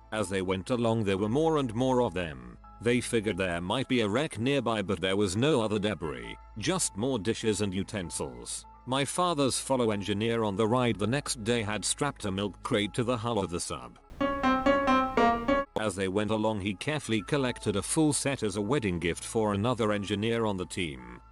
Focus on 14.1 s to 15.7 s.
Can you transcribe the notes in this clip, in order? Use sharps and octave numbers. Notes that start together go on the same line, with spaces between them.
C#4
C4
C#4
C4
A#3
C#4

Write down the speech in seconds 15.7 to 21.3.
As they went along he carefully collected a full set as a wedding gift for another engineer on the team.